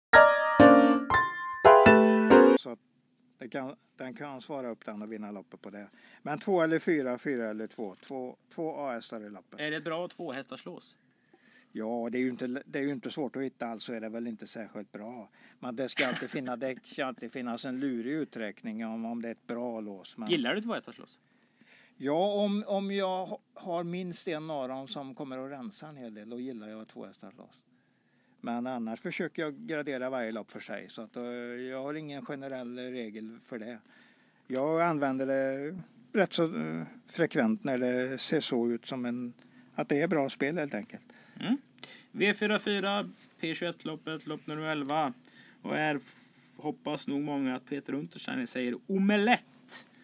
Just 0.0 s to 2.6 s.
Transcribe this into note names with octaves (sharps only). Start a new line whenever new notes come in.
D5 D#5 A#5 F6 G#6 A#6
A#3 C#4 D4 C5 D5
C6 A6
G#4 B4 E5 F5 G5 C6
A3 G4 B4 A6 E7
B3 C#4 F#4 G#4 A#4 C5